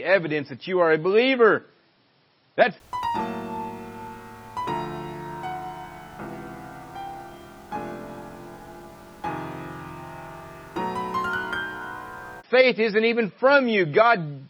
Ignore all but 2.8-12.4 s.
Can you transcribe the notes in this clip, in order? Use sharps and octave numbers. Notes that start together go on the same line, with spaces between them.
B5
A#5
A2 F#3 A#3 A5
B5
D2 D3 F3 A3 A#5
F#5
C#2 C3 E3
G5
C#2 C3 F3 A3 D4 G#5
F2 C3 D#3 G#5
B2 F#3 A3 A#5
B5
C6
F6
F#6
G6